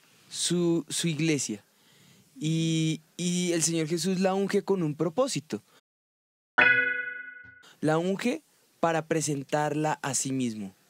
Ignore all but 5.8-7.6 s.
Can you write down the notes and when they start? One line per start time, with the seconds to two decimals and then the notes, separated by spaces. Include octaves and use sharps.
6.58 F#6 G#6 B6 C7 D#7